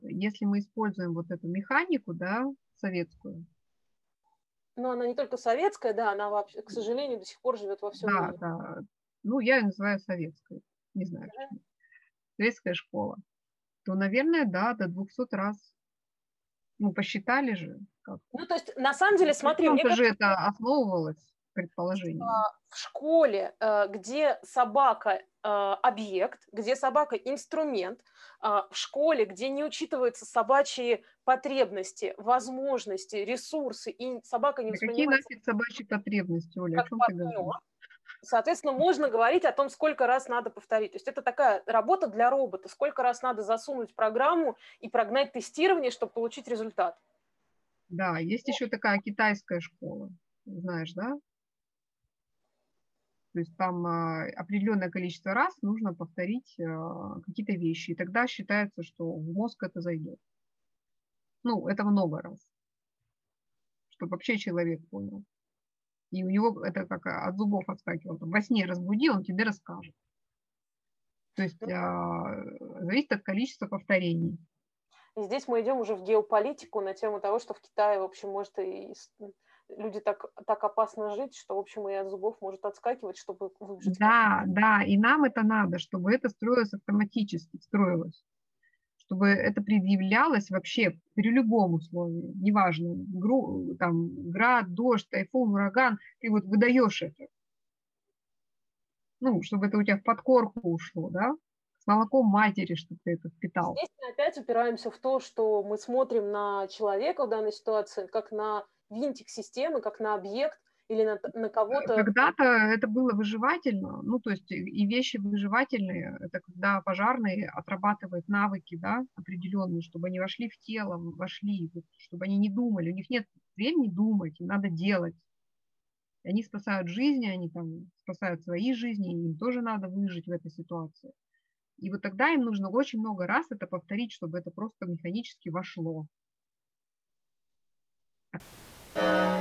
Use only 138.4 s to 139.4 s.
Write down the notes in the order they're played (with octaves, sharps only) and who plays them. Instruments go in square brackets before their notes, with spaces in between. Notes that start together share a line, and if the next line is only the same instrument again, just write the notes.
[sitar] G#2 [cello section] F#3 D#4 [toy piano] C5 D5 E5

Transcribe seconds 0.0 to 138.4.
если мы используем вот эту механику, да, советскую. Но она не только советская, да, она вообще, к сожалению, до сих пор живет во всем да, мире. Да, Ну, я ее называю советской, не знаю почему. Советская школа. То, наверное, да, до 200 раз. Ну, посчитали же. Как ну, то есть, на самом деле, смотри... Мне же это основывалось предположение. А, в школе, э, где собака Э, объект, где собака инструмент, а, в школе, где не учитываются собачьи потребности, возможности, ресурсы, и собака не воспринимается... Какие нафиг собачьи потребности, Оля, о чем партнер, ты говоришь? Соответственно, можно говорить о том, сколько раз надо повторить. То есть это такая работа для робота. Сколько раз надо засунуть программу и прогнать тестирование, чтобы получить результат. Да, есть еще такая китайская школа, знаешь, да? То есть там а, определенное количество раз нужно повторить а, какие-то вещи, и тогда считается, что в мозг это зайдет. Ну, это много раз, чтобы вообще человек понял. И у него это как от зубов отскакивал. Во сне разбуди, он тебе расскажет. То есть а, зависит от количества повторений. И здесь мы идем уже в геополитику на тему того, что в Китае, в общем, может и люди так, так опасно жить, что, в общем, и от зубов может отскакивать, чтобы выжить. Да, да, и нам это надо, чтобы это строилось автоматически, строилось. чтобы это предъявлялось вообще при любом условии, неважно, гру, там, град, дождь, тайфун, ураган, ты вот выдаешь это. Ну, чтобы это у тебя в подкорку ушло, да, с молоком матери, чтобы ты это впитал. Здесь мы опять упираемся в то, что мы смотрим на человека в данной ситуации как на винтик системы, как на объект, или на, на кого-то... Когда-то это было выживательно, ну, то есть и вещи выживательные, это когда пожарные отрабатывают навыки, да, определенные, чтобы они вошли в тело, вошли, чтобы они не думали, у них нет времени думать, им надо делать. Они спасают жизни, они там спасают свои жизни, им тоже надо выжить в этой ситуации. И вот тогда им нужно очень много раз это повторить, чтобы это просто механически вошло. А